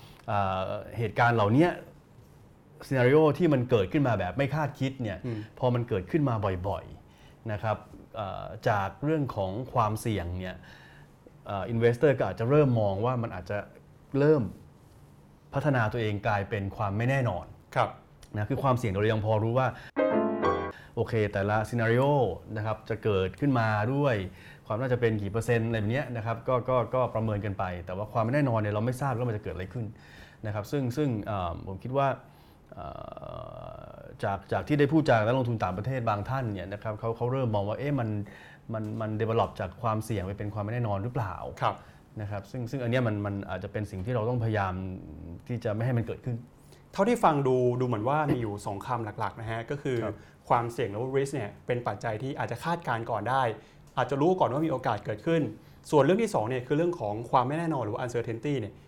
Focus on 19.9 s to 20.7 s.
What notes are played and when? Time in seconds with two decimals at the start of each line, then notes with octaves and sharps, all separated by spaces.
19.96 C#4 D#4 C5
20.10 A2 G#3 A3 C#4 F4
20.42 G#1 F2 G4 B4 C#6